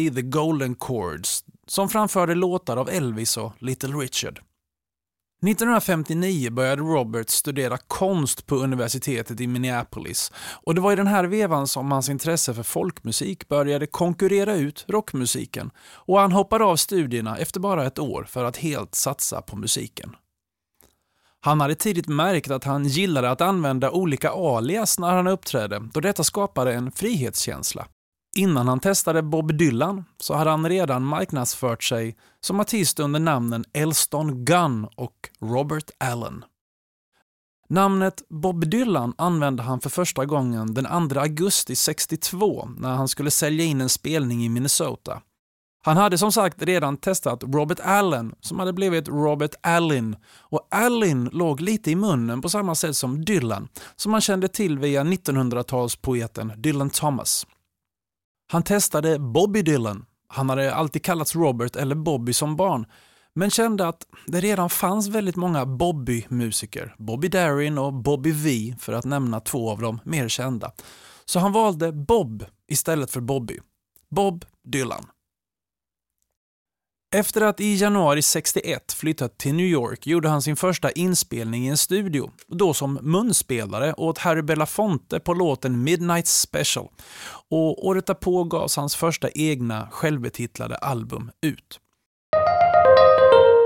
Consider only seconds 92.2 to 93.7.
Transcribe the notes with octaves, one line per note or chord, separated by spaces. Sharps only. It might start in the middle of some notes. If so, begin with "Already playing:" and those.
D#5
F5
F5
D#5
C5
D#5
C5
A#4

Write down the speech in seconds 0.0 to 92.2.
i The Golden Chords, som framförde låtar av Elvis och Little Richard. 1959 började Robert studera konst på universitetet i Minneapolis och det var i den här vevan som hans intresse för folkmusik började konkurrera ut rockmusiken och han hoppade av studierna efter bara ett år för att helt satsa på musiken. Han hade tidigt märkt att han gillade att använda olika alias när han uppträdde, då detta skapade en frihetskänsla. Innan han testade Bob Dylan så hade han redan marknadsfört sig som artist under namnen Elston Gunn och Robert Allen. Namnet Bob Dylan använde han för första gången den 2 augusti 62 när han skulle sälja in en spelning i Minnesota. Han hade som sagt redan testat Robert Allen som hade blivit Robert Allin och Allin låg lite i munnen på samma sätt som Dylan som man kände till via 1900-talspoeten Dylan Thomas. Han testade Bobby Dylan. Han hade alltid kallats Robert eller Bobby som barn men kände att det redan fanns väldigt många Bobby-musiker, Bobby Darin och Bobby V för att nämna två av de mer kända. Så han valde Bob istället för Bobby. Bob Dylan. Efter att i januari 61 flyttat till New York gjorde han sin första inspelning i en studio, då som munspelare åt Harry Belafonte på låten Midnight Special. Och året därpå gavs hans första egna självbetitlade album ut.